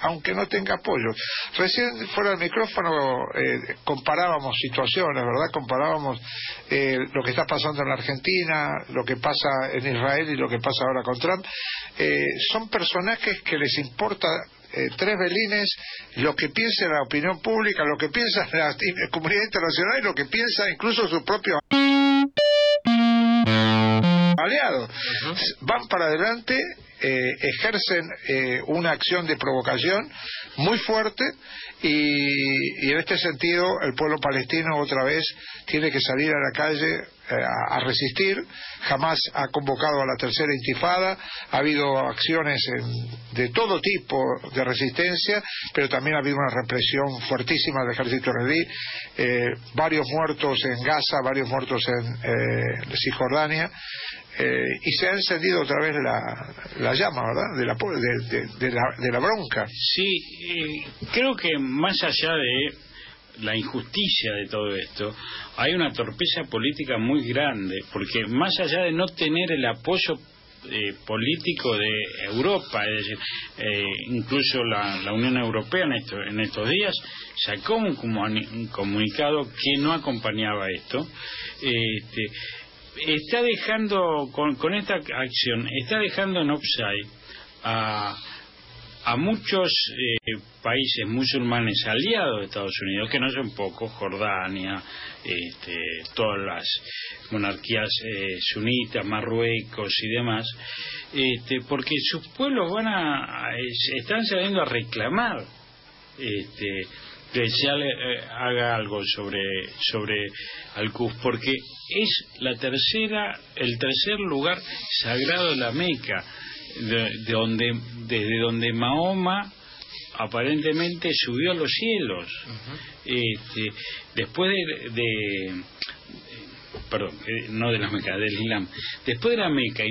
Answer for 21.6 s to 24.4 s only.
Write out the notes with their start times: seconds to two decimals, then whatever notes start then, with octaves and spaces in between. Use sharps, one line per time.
21.73 C#4
22.38 D5
22.87 A#3
23.46 A2
24.03 F3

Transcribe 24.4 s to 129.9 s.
aliados. Van para adelante eh, ejercen eh, una acción de provocación muy fuerte y, en este sentido el pueblo palestino otra vez tiene que salir a la calle a, resistir. Jamás ha convocado a la tercera intifada. Ha habido acciones de todo tipo de resistencia, pero también ha habido una represión fuertísima del ejército israelí. varios muertos en Gaza, varios muertos en Cisjordania. Eh, y se ha encendido otra vez la, llama, ¿verdad? De la, de, la, de la bronca. Sí, eh, creo que más allá de la injusticia de todo esto, hay una torpeza política muy grande, porque más allá de no tener el apoyo eh, político de Europa, es decir, incluso la, Unión Europea en, esto, en estos días sacó un, un comunicado que no acompañaba esto. Este, está dejando, con, con esta acción, está dejando en offside a, a muchos eh, países musulmanes aliados de Estados Unidos, que no son pocos, Jordania, este, todas las monarquías eh, sunitas, Marruecos y demás, este, porque sus pueblos van a, están saliendo a reclamar este, que se eh, haga algo sobre sobre Al-Qus porque es la tercera el tercer lugar sagrado de la Meca de, donde desde donde Mahoma aparentemente subió a los cielos. Este, después de, perdón eh, no de la Meca del Islam. Después de la Meca y